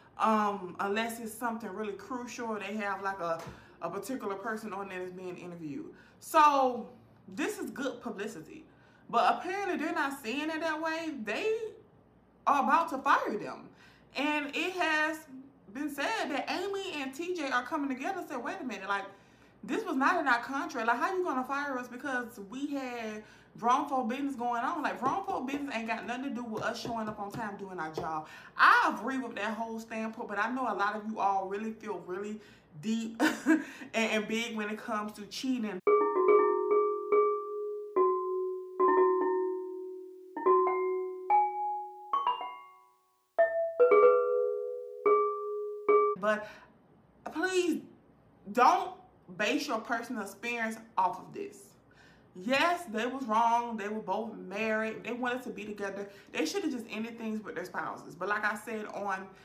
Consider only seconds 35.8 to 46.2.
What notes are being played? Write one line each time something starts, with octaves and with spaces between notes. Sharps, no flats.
G#4
E4
F#4
G#4
E4
E4
G#4
G#4
F#4
F#4
E4
F#4
E4
E4
F#4
F#5
G#5
C#6
B5
F#5
E5
B4
G#4
B4
G#4
G#4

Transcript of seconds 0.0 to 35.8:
um, unless it's something really crucial they have like a, a particular person on there that's being interviewed. So this is good publicity. But apparently they're not seeing it that way. They are about to fire them. And it has been said that Amy and TJ are coming together and said, wait a minute, like, this was not in our contract. Like, how you gonna fire us because we had wrongful business going on? Like, wrongful business ain't got nothing to do with us showing up on time doing our job. I agree with that whole standpoint, but I know a lot of you all really feel really deep and, and big when it comes to cheating.